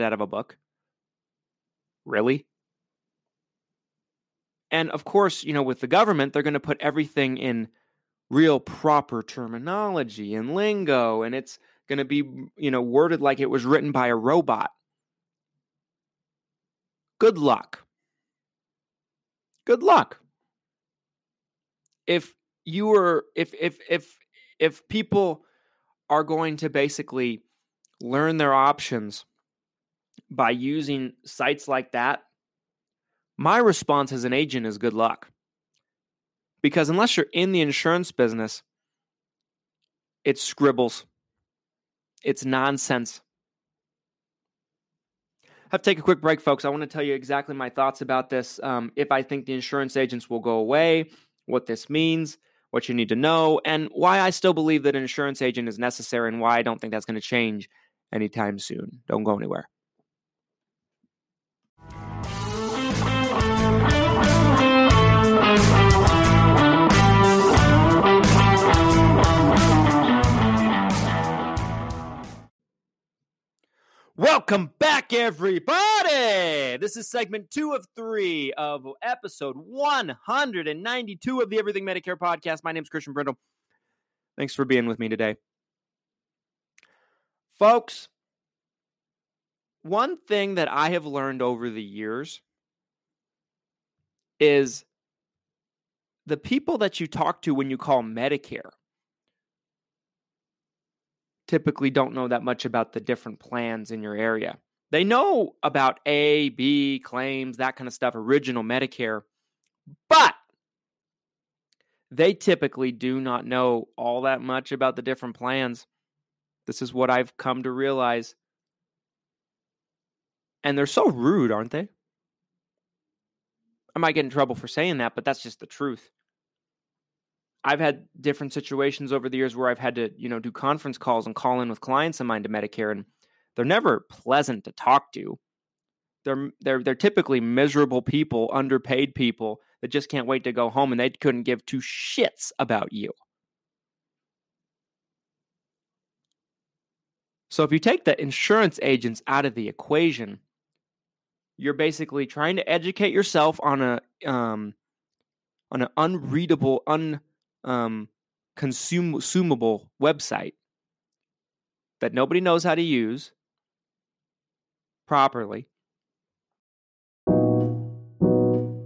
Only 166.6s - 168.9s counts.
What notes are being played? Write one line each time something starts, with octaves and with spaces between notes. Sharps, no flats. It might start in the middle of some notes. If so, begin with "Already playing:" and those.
A#2 F#3 B3 D#4 F#4
A#2 F#3 B3 D#4 F#4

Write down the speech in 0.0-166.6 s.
out of a book? Really? And of course, you know, with the government, they're going to put everything in real proper terminology and lingo and it's going to be you know worded like it was written by a robot good luck good luck if you were if if if if people are going to basically learn their options by using sites like that my response as an agent is good luck because unless you're in the insurance business, it's scribbles, it's nonsense. I have to take a quick break, folks. I want to tell you exactly my thoughts about this. Um, if I think the insurance agents will go away, what this means, what you need to know, and why I still believe that an insurance agent is necessary and why I don't think that's going to change anytime soon. Don't go anywhere. Welcome back, everybody. This is segment two of three of episode 192 of the Everything Medicare podcast. My name is Christian Brindle. Thanks for being with me today. Folks, one thing that I have learned over the years is the people that you talk to when you call Medicare typically don't know that much about the different plans in your area. They know about A, B, claims, that kind of stuff, original Medicare, but they typically do not know all that much about the different plans. This is what I've come to realize. And they're so rude, aren't they? I might get in trouble for saying that, but that's just the truth. I've had different situations over the years where I've had to, you know, do conference calls and call in with clients of mine to Medicare, and they're never pleasant to talk to. They're they're they're typically miserable people, underpaid people that just can't wait to go home, and they couldn't give two shits about you. So if you take the insurance agents out of the equation, you're basically trying to educate yourself on a um, on an unreadable, un um, consumable website that nobody knows how to use properly.